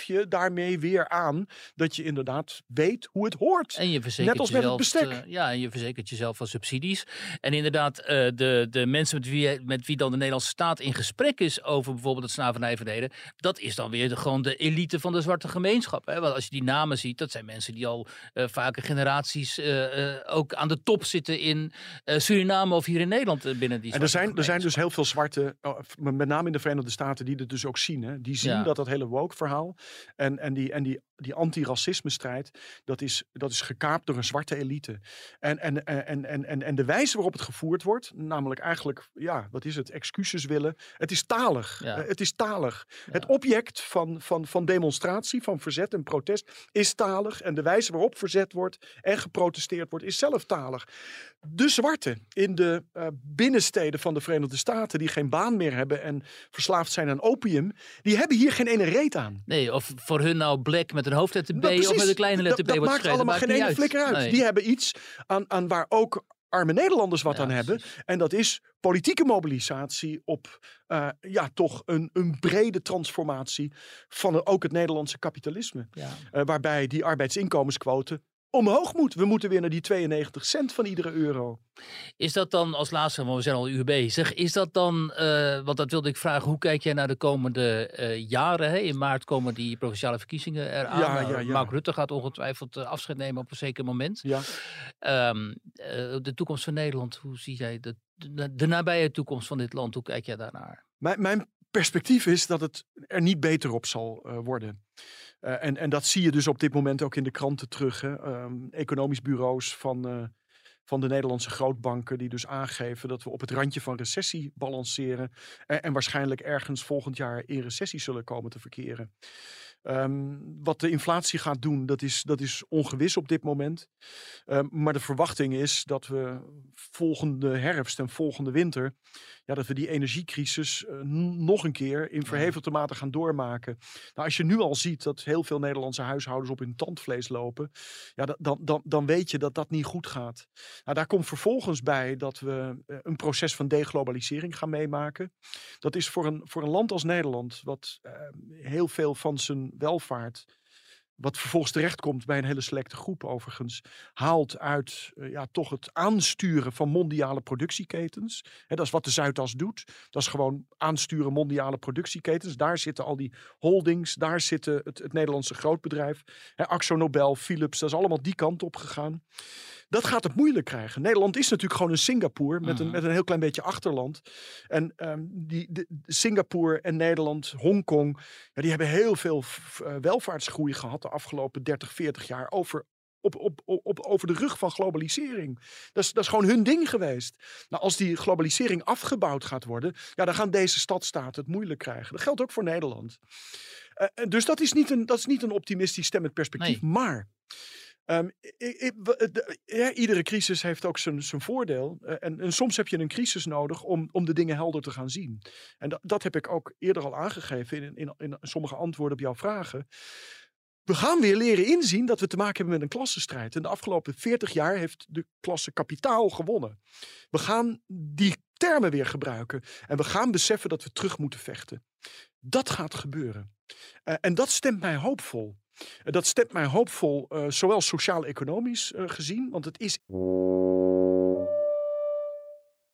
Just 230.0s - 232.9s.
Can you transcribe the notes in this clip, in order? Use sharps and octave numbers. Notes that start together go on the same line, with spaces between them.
F#2
D5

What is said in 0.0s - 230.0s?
je daarmee weer aan dat je inderdaad weet hoe het hoort. En je verzekert Net als met het bestek. ja, en je verzekert jezelf van subsidies. En inderdaad, eh, de, de mensen met wie, met wie dan de Nederlandse staat in gesprek is over bijvoorbeeld het slavernijverleden, dat is dan weer de, gewoon de elite van de zwarte gemeenschap. Hè? Want als je die namen ziet, dat zijn mensen die al eh, vaker generaties eh, ook aan de top zitten in Suriname of hier in Nederland binnen die En er zijn, er zijn dus heel veel zwarte, oh, met name in de Verenigde Staten, die het dus ook zien. Hè? Die zien Ja. dat dat hele woke-verhaal en, en die, en die, die anti-racisme-strijd, dat is, dat is gekaapt door een zwarte elite. En, en, en, en, en, en de wijze waarop het gevoerd wordt, namelijk eigenlijk, ja, wat is het, excuses willen. Het is talig. Ja. Eh, Het is talig. Het object van, van, van demonstratie, van verzet en protest, is talig. En de wijze waarop verzet wordt en geprotesteerd wordt, is zelf talig. De zwarte in de eh, binnensteden van de Verenigde Staten, die geen baan meer hebben en verslaafd zijn aan opium, die hebben hier geen ene reet aan. Nee, of voor hun nou black met een hoofdletter B Nou, of met een kleine letter B dat, dat maakt allemaal geen ene flikker uit. Nee. Die hebben iets aan, aan waar ook arme Nederlanders wat Ja, aan hebben. En dat is politieke mobilisatie op eh, ja, toch een, een brede transformatie van ook het Nederlandse kapitalisme. Ja. Eh, waarbij die arbeidsinkomensquote omhoog moet. We moeten weer naar die 92 cent van iedere euro. Is dat dan als laatste, want we zijn al een uur bezig, is dat dan, uh, want dat wilde ik vragen, hoe kijk jij naar de komende uh, jaren? Hè? In maart komen die provinciale verkiezingen eraan. Ja, ja, ja. Mark Rutte gaat ongetwijfeld uh, afscheid nemen op een zeker moment. Ja. Um, de toekomst van Nederland, hoe zie jij de, de, de, nabije toekomst van dit land? Hoe kijk jij daarnaar? Mijn, mijn perspectief is dat het er niet beter op zal worden. Uh, en, en dat zie je dus op dit moment ook in de kranten terug. Hè? Um, economisch bureaus van, uh, van de Nederlandse grootbanken, die dus aangeven dat we op het randje van recessie balanceren. En, en waarschijnlijk ergens volgend jaar in recessie zullen komen te verkeren. Um, wat de inflatie gaat doen, dat is, dat is ongewis op dit moment. Um, maar de verwachting is dat we volgende herfst en volgende winter, ja, dat we die energiecrisis uh, nog een keer in verhevigde mate gaan doormaken. Nou, als je nu al ziet dat heel veel Nederlandse huishoudens op hun tandvlees lopen, ja, dan, dan, dan weet je dat dat niet goed gaat. Nou, daar komt vervolgens bij dat we uh, een proces van deglobalisering gaan meemaken. Dat is voor een, voor een land als Nederland, wat uh, heel veel van zijn welvaart wat vervolgens terechtkomt bij een hele selecte groep overigens, haalt uit uh, ja, toch het aansturen van mondiale productieketens. He, dat is wat de Zuidas doet. Dat is gewoon aansturen mondiale productieketens. Daar zitten al die holdings, daar zitten het, het Nederlandse grootbedrijf. He, Axo Nobel, Philips, dat is allemaal die kant op gegaan. Dat gaat het moeilijk krijgen. Nederland is natuurlijk gewoon een Singapore met, een, mhm. met een heel klein beetje achterland. En um, die, de, Singapore en Nederland, Hongkong, ja, die hebben heel veel uh, welvaartsgroei gehad de afgelopen 30, 40 jaar over op, op, op, over de rug van globalisering. Dat is, dat is gewoon hun ding geweest. Nou, als die globalisering afgebouwd gaat worden, ja, dan gaan deze stadstaten het moeilijk krijgen. Dat geldt ook voor Nederland. Uh, dus dat is, niet een, dat is niet een optimistisch stemmend perspectief. Nee. Maar Um, ik, ik, de, ja, iedere crisis heeft ook zijn, zijn voordeel. Uh, en, en, soms heb je een crisis nodig om, om de dingen helder te gaan zien. En dat, dat heb ik ook eerder al aangegeven in, in, in sommige antwoorden op jouw vragen. We gaan weer leren inzien dat we te maken hebben met een klassenstrijd. En de afgelopen 40 jaar heeft de klasse kapitaal gewonnen. We gaan die termen weer gebruiken. En we gaan beseffen dat we terug moeten vechten. Dat gaat gebeuren. Uh, en dat stemt mij hoopvol. Dat stemt mij hoopvol, uh, zowel sociaal-economisch gezien, want het is